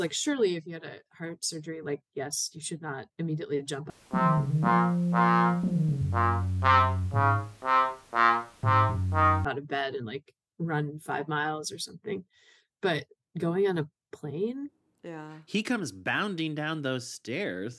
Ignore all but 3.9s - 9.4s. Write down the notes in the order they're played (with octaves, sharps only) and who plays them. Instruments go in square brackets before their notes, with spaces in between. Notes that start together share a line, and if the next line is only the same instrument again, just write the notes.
[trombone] C3 [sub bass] F3
[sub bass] D#3
C#3
D#3
[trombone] A#2 [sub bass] F3
[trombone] A#2
[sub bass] F3
D#3
C#3
F#2
[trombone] A#2
C3
[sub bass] G#2 [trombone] C#3
[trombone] C3
A#2
[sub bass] G#2 [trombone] C3
[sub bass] F#2
[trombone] D#3